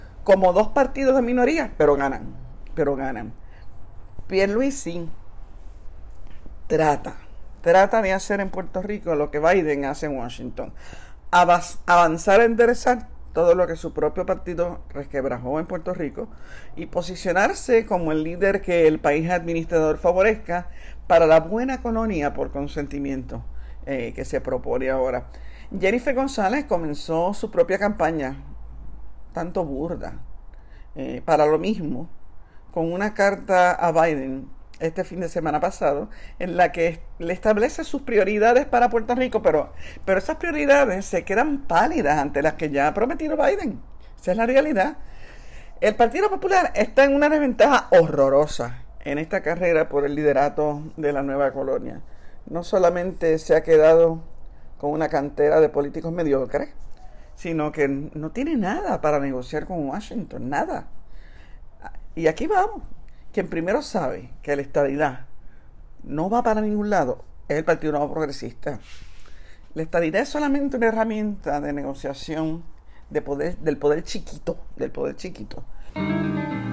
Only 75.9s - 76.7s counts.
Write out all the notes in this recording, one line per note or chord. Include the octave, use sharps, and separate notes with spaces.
F#2 D3 G3 D#4
E4
D#4
D4
A#2 G3 C4 D#4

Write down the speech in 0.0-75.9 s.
como dos partidos de minoría, pero ganan, pero ganan. Pierluisi trata, trata de hacer en Puerto Rico lo que Biden hace en Washington, avanzar, enderezar todo lo que su propio partido resquebrajó en Puerto Rico y posicionarse como el líder que el país administrador favorezca para la buena colonia por consentimiento eh, que se propone ahora. Jennifer González comenzó su propia campaña, tanto burda, eh, para lo mismo, con una carta a Biden este fin de semana pasado, en la que le establece sus prioridades para Puerto Rico, pero, pero esas prioridades se quedan pálidas ante las que ya ha prometido Biden. Esa es la realidad. El Partido Popular está en una desventaja horrorosa en esta carrera por el liderato de la nueva colonia. No solamente se ha quedado con una cantera de políticos mediocres, sino que no tiene nada para negociar con Washington, nada. Y aquí vamos, quien primero sabe que la estadidad no va para ningún lado es el Partido Nuevo Progresista. La estadidad es solamente una herramienta de negociación de del poder chiquito, del poder chiquito,